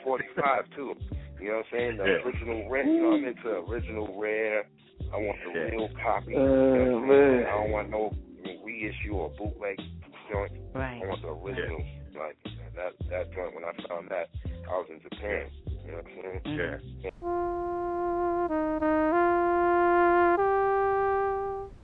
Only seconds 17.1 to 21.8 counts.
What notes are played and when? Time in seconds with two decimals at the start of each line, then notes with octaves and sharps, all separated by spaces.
17.24 F4
18.49 D#4
18.81 D#4
19.12 F4
20.38 G4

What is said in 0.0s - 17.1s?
45 too. You know what I'm saying? The Yeah. original rare. You know, I'm into original rare. I want the Yeah. real copy. Uh, You know I'm man. I don't want no reissue or bootleg joint. Right. I want the original. Like that that joint. When I found that, I was in Japan. You know what I'm saying? Yeah.